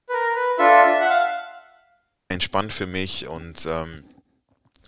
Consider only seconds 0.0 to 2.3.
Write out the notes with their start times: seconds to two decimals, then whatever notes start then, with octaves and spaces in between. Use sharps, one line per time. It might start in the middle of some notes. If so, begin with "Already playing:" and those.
0.09 B4
0.13 A#4
0.36 B4
0.58 D4 F4 A4 E5
1.01 F#5
1.10 F5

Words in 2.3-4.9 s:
entspannt für mich und ähm,